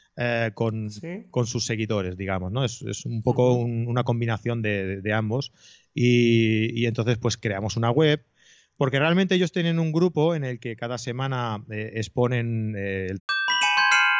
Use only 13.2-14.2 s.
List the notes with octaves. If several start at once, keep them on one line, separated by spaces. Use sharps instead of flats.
D6 G6 E7
B5 B6 F#7
G#5 B5 C#7 D#7 E7 F#7
C6 G6 G#6
F6 C7 C#7 D#7 E7 F#7